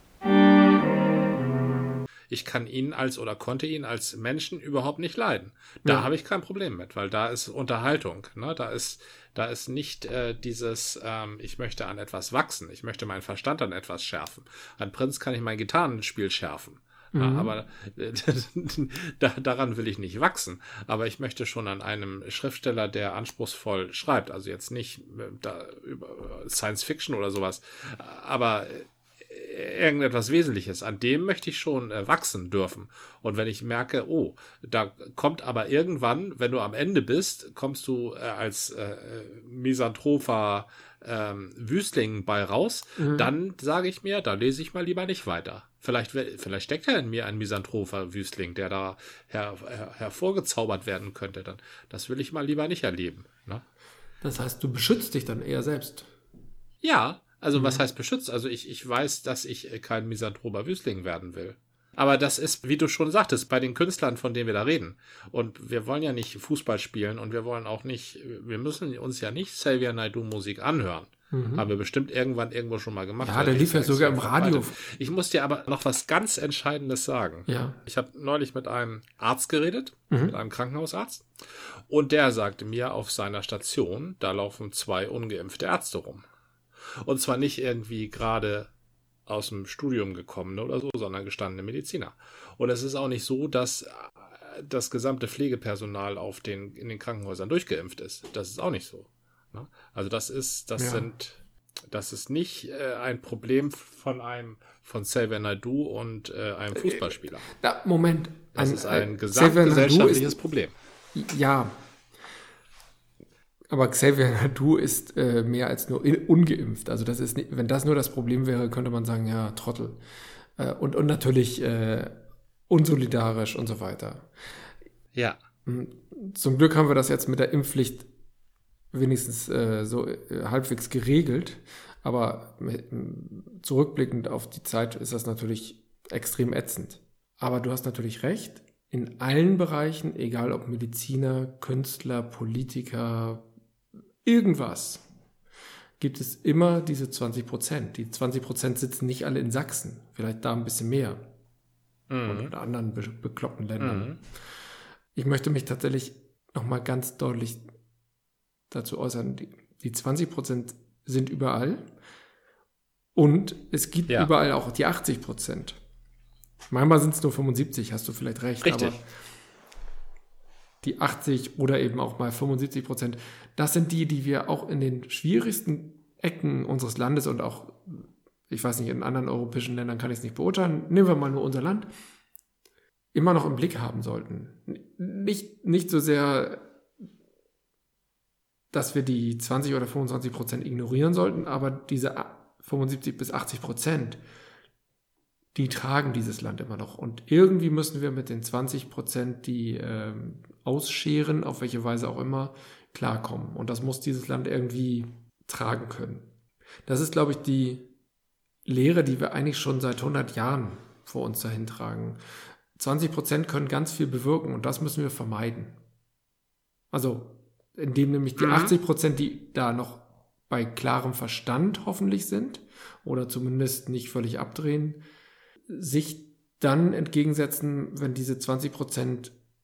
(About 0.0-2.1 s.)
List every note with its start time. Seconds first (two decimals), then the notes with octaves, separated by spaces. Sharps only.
0.23 G3 A#3 D4 G4
0.80 D#2 D#3 G3 C4
1.36 E2 C3 E3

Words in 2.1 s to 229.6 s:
Ich kann ihn als oder konnte ihn als Menschen überhaupt nicht leiden. Da ja. habe ich kein Problem mit, weil da ist Unterhaltung. Ne? Da ist da ist nicht äh, dieses ähm, ich möchte an etwas wachsen, ich möchte meinen Verstand an etwas schärfen. An Prinz kann ich mein Gitarrenspiel schärfen. Mhm. Aber äh, da, daran will ich nicht wachsen. Aber ich möchte schon an einem Schriftsteller, der anspruchsvoll schreibt, also jetzt nicht äh, da über Science Fiction oder sowas, aber äh, irgendetwas Wesentliches. An dem möchte ich schon äh, wachsen dürfen. Und wenn ich merke, oh, da kommt aber irgendwann, wenn du am Ende bist, kommst du äh, als äh, Misanthroper ähm, Wüstling bei raus, mhm. dann sage ich mir, da lese ich mal lieber nicht weiter. Vielleicht, vielleicht steckt ja in mir ein Misanthroper Wüstling, der da her, her, hervorgezaubert werden könnte. Dann, das will ich mal lieber nicht erleben. Ne? Das heißt, du beschützt dich dann eher selbst. Ja, also mhm. was heißt beschützt? Also ich, ich weiß, dass ich kein Misanthroper Wüstling werden will. Aber das ist, wie du schon sagtest, bei den Künstlern, von denen wir da reden. Und wir wollen ja nicht Fußball spielen und wir wollen auch nicht, wir müssen uns ja nicht Xavier Naidoo Musik anhören. Mhm. Haben wir bestimmt irgendwann irgendwo schon mal gemacht. Ja, der lief ja sogar im Radio. Ich muss dir aber noch was ganz Entscheidendes sagen. Ja. Ich habe neulich mit einem Arzt geredet, mhm. mit einem Krankenhausarzt. Und der sagte mir auf seiner Station, da laufen zwei ungeimpfte Ärzte rum. Und zwar nicht irgendwie gerade aus dem Studium gekommene oder so, sondern gestandene Mediziner. Und es ist auch nicht so, dass äh, das gesamte Pflegepersonal auf den, in den Krankenhäusern durchgeimpft ist. Das ist auch nicht so. Ne? Also das ist, das ja. sind, das ist nicht äh, ein Problem von einem, von Xavier Naidu und äh, einem Fußballspieler. Na, Moment. Das ein, ist ein gesamtgesellschaftliches Problem. Ja, aber Xavier Nadu ist äh, mehr als nur ungeimpft. Also das ist, wenn das nur das Problem wäre, könnte man sagen, ja, Trottel. Äh, und, und natürlich äh, unsolidarisch und so weiter. Ja. Hm, zum Glück haben wir das jetzt mit der Impfpflicht wenigstens äh, so äh, halbwegs geregelt. Aber zurückblickend auf die Zeit ist das natürlich extrem ätzend. Aber du hast natürlich recht. In allen Bereichen, egal ob Mediziner, Künstler, Politiker, irgendwas, gibt es immer diese 20 Prozent. Die 20 Prozent sitzen nicht alle in Sachsen, vielleicht da ein bisschen mehr. Mhm. Oder anderen be bekloppten Ländern. Mhm. Ich möchte mich tatsächlich nochmal ganz deutlich dazu äußern, die, die 20 Prozent sind überall und es gibt ja. überall auch die 80 Prozent. Manchmal sind es nur 75, hast du vielleicht recht. Richtig. Aber die 80 oder eben auch mal 75 Prozent, das sind die, die wir auch in den schwierigsten Ecken unseres Landes und auch, ich weiß nicht, in anderen europäischen Ländern kann ich es nicht beurteilen, nehmen wir mal nur unser Land, immer noch im Blick haben sollten. Nicht, nicht so sehr, dass wir die 20 oder 25 Prozent ignorieren sollten, aber diese 75 bis 80 Prozent, die tragen dieses Land immer noch. Und irgendwie müssen wir mit den 20 Prozent, die ähm, ausscheren, auf welche Weise auch immer, klarkommen. Und das muss dieses Land irgendwie tragen können. Das ist, glaube ich, die Lehre, die wir eigentlich schon seit 100 Jahren vor uns dahin tragen. 20 Prozent können ganz viel bewirken und das müssen wir vermeiden. Also, indem nämlich die mhm. 80 Prozent, die da noch bei klarem Verstand hoffentlich sind oder zumindest nicht völlig abdrehen, sich dann entgegensetzen, wenn diese 20 Prozent